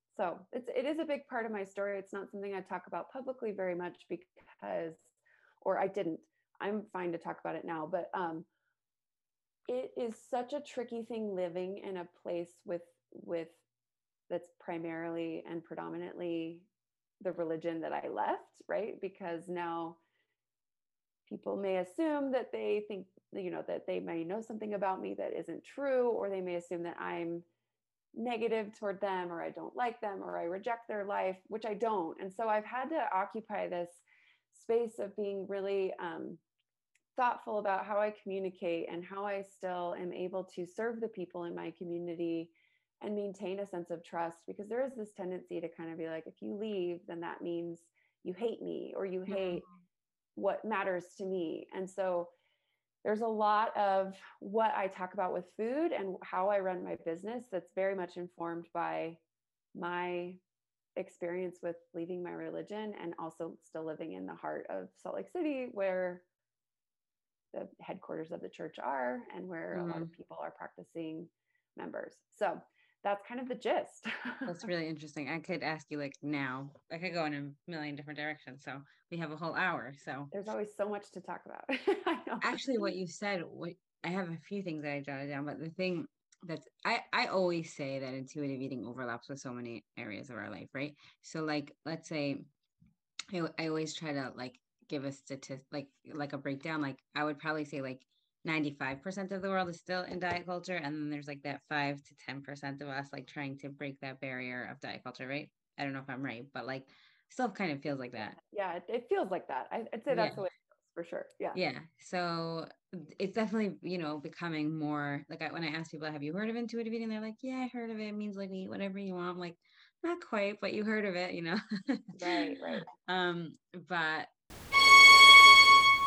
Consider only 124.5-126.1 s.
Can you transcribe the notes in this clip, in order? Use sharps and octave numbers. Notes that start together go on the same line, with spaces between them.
C#6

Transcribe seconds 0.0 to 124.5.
So it's it is a big part of my story. It's not something I talk about publicly very much because, or I didn't. I'm fine to talk about it now, but um, it is such a tricky thing living in a place with with that's primarily and predominantly the religion that I left, right? Because now people may assume that they think, you know, that they may know something about me that isn't true, or they may assume that I'm negative toward them, or I don't like them, or I reject their life, which I don't. And so I've had to occupy this space of being really um, thoughtful about how I communicate and how I still am able to serve the people in my community and maintain a sense of trust because there is this tendency to kind of be like if you leave then that means you hate me or you hate mm-hmm. what matters to me and so there's a lot of what I talk about with food and how I run my business that's very much informed by my experience with leaving my religion and also still living in the heart of Salt Lake City where the headquarters of the church are and where mm-hmm. a lot of mm-hmm. people are practicing members. So that's kind of the gist. that's really interesting. I could ask you like now. I could go in a million different directions. So we have a whole hour. So there's always so much to talk about. Actually, what you said, what I have a few things that I jotted down, but the thing that's I I always say that intuitive eating overlaps with so many areas of our life, right? So like let's say I, I always try to like give a statistic like like a breakdown, like I would probably say like 95% of the world is still in diet culture and then there's like that 5 to 10% of us like trying to break that barrier of diet culture right? I don't know if i'm right but like still kind of feels like that. Yeah it, it feels like that. I, would say that's yeah. the way it feels for sure. Yeah. Yeah so it's definitely you know becoming more like I, when i ask people have you heard of intuitive eating? they're like yeah i heard of it. It means like eat whatever you want. I'm like not quite but you heard of it you know? Right right. Um but